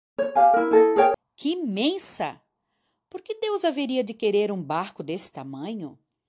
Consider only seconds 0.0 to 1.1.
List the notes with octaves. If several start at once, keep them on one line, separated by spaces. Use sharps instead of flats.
C#5
G4 F5 G#5
E4 A#4
E4 A4 D#5
G#4 A#4 C#5 G5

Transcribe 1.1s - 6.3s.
Que imensa! Por que Deus haveria de querer um barco desse tamanho?